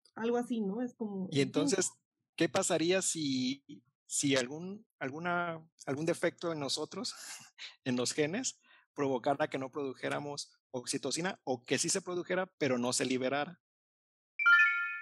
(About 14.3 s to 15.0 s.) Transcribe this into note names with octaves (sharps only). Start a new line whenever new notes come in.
D7
F6
A6
D#7
C#7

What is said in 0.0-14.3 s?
algo así, ¿no? Es como... Y entonces, ¿qué pasaría si, si algún, alguna, algún defecto en nosotros, en los genes, provocara que no produjéramos oxitocina o que sí se produjera, pero no se liberara?